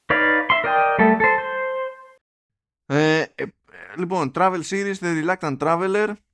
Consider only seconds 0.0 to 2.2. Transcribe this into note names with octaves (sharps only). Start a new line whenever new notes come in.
D#4 B4 C#5 D5 F5
E5 C6
A#4 D5 D#5 G5
G3 A3 A4
A4 C5
C5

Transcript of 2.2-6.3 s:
Ε, ε, λοιπόν, Travel Series, The Reluctant Traveler